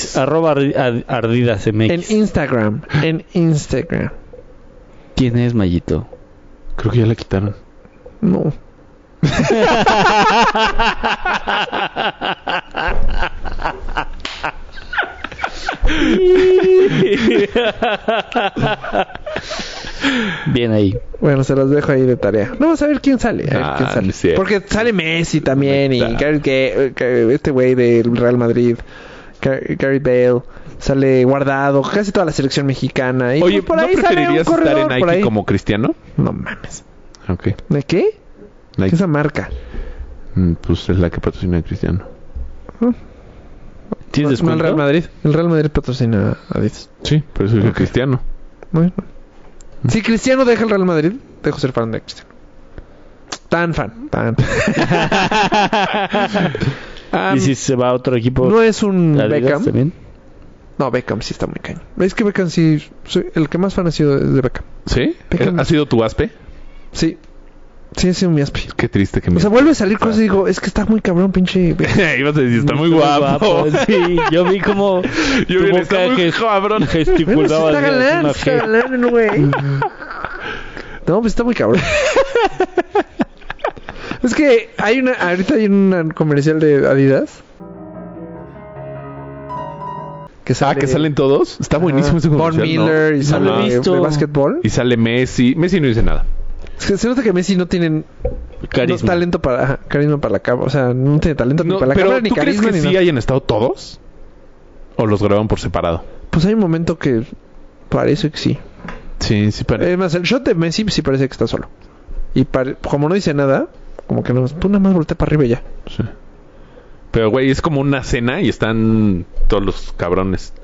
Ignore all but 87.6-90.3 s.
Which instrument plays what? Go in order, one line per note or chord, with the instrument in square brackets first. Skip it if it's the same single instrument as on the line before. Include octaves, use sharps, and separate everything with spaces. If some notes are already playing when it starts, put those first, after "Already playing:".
Already playing: [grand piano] A#1 E3 G3
G#2
A#1
E3
C#2
G#3
C#2
C#3
C#2
G#3
B5
G#1 A#5
G3 B5
A#5
G#1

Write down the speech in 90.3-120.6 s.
Que Ah, sale, que salen todos. Está buenísimo ese Von comercial, ¿no? Miller y sale de, básquetbol. Y sale Messi. Messi no dice nada. Es que se nota que Messi no tiene Carisma. no talento para carisma para la cámara, o sea, no tiene talento ni para la pero cámara ni ¿tú crees carisma que ni sí hayan estado todos? ¿O los grabaron por separado? Pues hay un momento que parece que sí. Sí, sí parece. Es más, el shot de Messi sí parece que está solo. Y pare- como no dice nada, como que no, pues nada más voltea para arriba y ya. Sí. Pero, güey, es como una cena y están todos los cabrones.